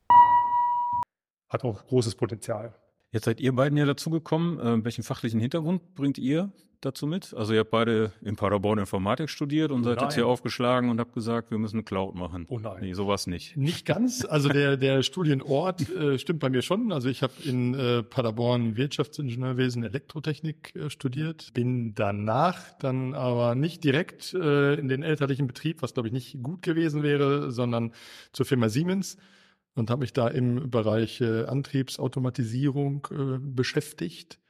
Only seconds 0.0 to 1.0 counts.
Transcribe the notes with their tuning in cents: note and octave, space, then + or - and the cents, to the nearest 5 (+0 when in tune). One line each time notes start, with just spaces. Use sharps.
B5 -35